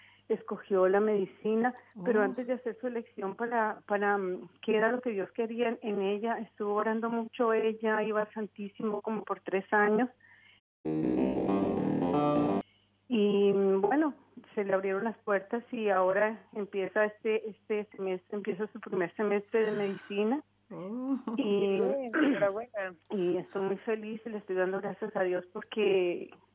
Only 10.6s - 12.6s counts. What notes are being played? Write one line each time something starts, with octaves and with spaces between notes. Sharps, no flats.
D#2
B1
C2
F#1
G2
F1
D#1
F2
D3
A#1
G2